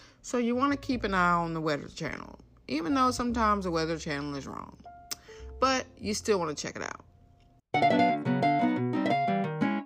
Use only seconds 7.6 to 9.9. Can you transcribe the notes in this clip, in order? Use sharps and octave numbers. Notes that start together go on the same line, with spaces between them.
D3 F#5
F5
F#3 B3 D4 E5
F5
D2
C#3 F#3 B3
D3 F5
F#3 B3 D#4
B2
G3 C4 D#4
E5
C#3 F5
E3 G3
D#3
G#3 C#4 E4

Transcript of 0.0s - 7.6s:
So you want to keep an eye on the weather channel, even though sometimes the weather channel is wrong. But you still want to check it out.